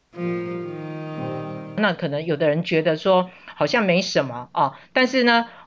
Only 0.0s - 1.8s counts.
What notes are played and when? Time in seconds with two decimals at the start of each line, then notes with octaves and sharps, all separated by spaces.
0.14 A2 F3 G3 A#3
0.65 D#3
1.15 A#2 G3 C4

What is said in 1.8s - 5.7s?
那可能有的人觉得说好像没什么啊，但是呢，